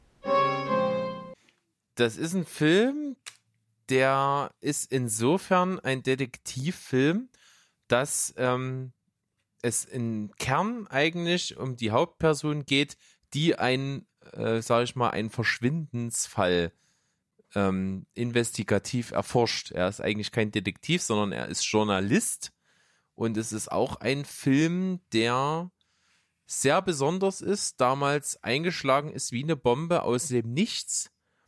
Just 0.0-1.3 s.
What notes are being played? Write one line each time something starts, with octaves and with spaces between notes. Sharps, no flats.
C#3 G3 C4 C#5
A#2 F3 G#3 C4 C5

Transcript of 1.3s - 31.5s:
das ist ein Film, der ist insofern ein Detektivfilm, dass ähm, es im Kern eigentlich um die Hauptperson geht, die einen, äh, sag ich mal, einen Verschwindensfall ähm, investigativ erforscht. Er ist eigentlich kein Detektiv, sondern er ist Journalist. Und es ist auch ein Film, der sehr besonders ist, damals eingeschlagen ist wie eine Bombe aus dem Nichts.